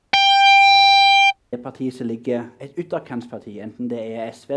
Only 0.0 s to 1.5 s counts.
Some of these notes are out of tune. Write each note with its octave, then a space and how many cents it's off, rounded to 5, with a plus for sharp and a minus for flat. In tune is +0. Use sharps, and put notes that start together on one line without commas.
G5 +15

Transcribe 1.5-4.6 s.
det partiet som ligger et ytterkantsparti, enten det er SV